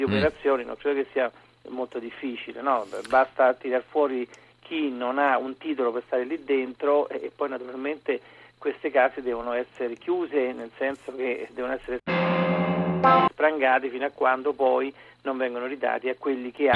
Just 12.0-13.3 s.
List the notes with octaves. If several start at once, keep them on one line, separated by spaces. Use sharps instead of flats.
F2 F#3 C5
F#2 C4 F4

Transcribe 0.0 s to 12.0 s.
mm. operazioni, non credo che sia molto difficile, no? basta tirar fuori chi non ha un titolo per stare lì dentro e poi naturalmente queste case devono essere chiuse, nel senso che devono essere